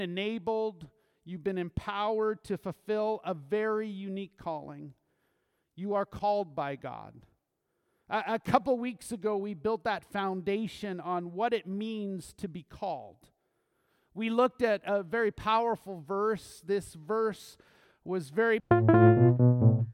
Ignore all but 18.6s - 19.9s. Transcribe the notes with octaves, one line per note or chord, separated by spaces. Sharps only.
A2 F4
E4
A2 F4
B2
B2
A2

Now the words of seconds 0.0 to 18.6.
enabled, you've been empowered to fulfill a very unique calling. You are called by God. A, a couple weeks ago, we built that foundation on what it means to be called. We looked at a very powerful verse. This verse was very